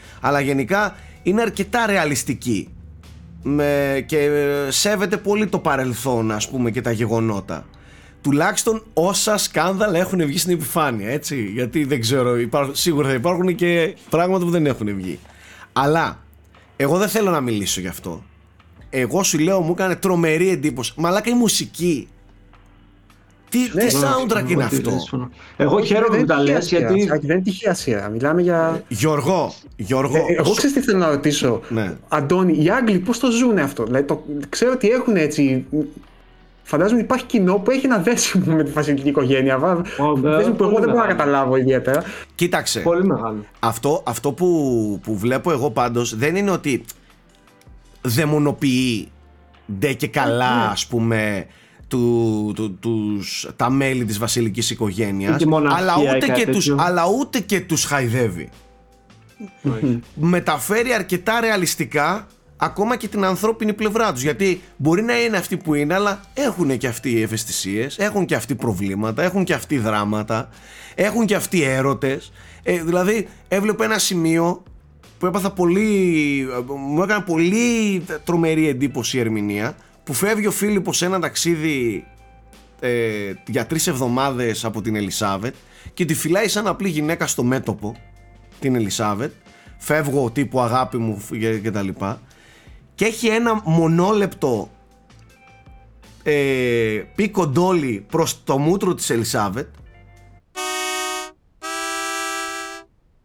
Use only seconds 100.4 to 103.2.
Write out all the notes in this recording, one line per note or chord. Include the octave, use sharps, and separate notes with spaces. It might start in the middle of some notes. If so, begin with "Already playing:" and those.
D#4 F#4
E4 G4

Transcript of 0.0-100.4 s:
Αλλά γενικά είναι αρκετά ρεαλιστική. Με, και σέβεται πολύ το παρελθόν ας πούμε και τα γεγονότα. τουλάχιστον όσα σκάνδαλα έχουν βγει στην επιφάνεια, έτσι. Γιατί δεν ξέρω, υπάρχουν, σίγουρα θα υπάρχουν και πράγματα που δεν έχουν βγει. Αλλά εγώ δεν θέλω να μιλήσω γι' αυτό. Εγώ σου λέω, μου έκανε τρομερή εντύπωση. Μαλάκα η μουσική. Τι, Ναι, τι ναι, soundtrack είναι αυτό; Εγώ χαίρομαι που τα λες γιατί. Δεν είναι τυχαία σειρά. Μιλάμε για. Γιώργο, Γιώργο. Ε, εγώ ξέρω τι θέλω να ρωτήσω. Ναι. Αντώνη, οι Άγγλοι πώς το ζουν αυτό; Δηλαδή, το, ξέρω ότι έχουν έτσι. Φαντάζομαι υπάρχει κοινό που έχει ένα δέσιμο με τη βασιλική οικογένεια. Βα- βέβαια, δέσιμο που εγώ πολύ δεν μπορώ να μεγάλο. καταλάβω ιδιαίτερα. Κοίταξε. Πολύ μεγάλο. Αυτό, αυτό που, που βλέπω εγώ πάντως δεν είναι ότι δαιμονοποιεί ντε και καλά ας πούμε του, του, τους, τα μέλη της βασιλικής οικογένειας Ή τη μοναρχία αλλά ή ούτε, κάτι και τους, τέτοιο. αλλά ούτε και τους χαϊδεύει. Μεταφέρει αρκετά ρεαλιστικά ακόμα και την ανθρώπινη πλευρά τους. Γιατί μπορεί να είναι αυτοί που είναι αλλά έχουν και αυτοί οι ευαισθησίες έχουν και αυτοί προβλήματα, έχουν και αυτοί δράματα έχουν και αυτοί έρωτες. Ε, δηλαδή έβλεπα ένα σημείο που έπαθα πολύ μου έκανε πολύ τρομερή εντύπωση η ερμηνεία που φεύγει ο Φίλιππος σε ένα ταξίδι ε, για τρεις εβδομάδες από την Ελισάβετ και τη φυλάει σαν απλή γυναίκα στο μέτωπο την Ελισάβετ. Φεύγω τύπου αγάπη μου και, και τα λοιπά. Και έχει ένα μονόλεπτο ε, πίκο ντόλι προς το μούτρο της Ελισάβετ.